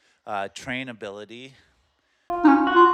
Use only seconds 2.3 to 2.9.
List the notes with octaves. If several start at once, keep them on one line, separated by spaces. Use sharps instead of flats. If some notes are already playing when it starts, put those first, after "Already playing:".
Already playing: F4
D#4
C#4
F#4
F4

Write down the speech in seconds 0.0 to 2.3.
uh, trainability.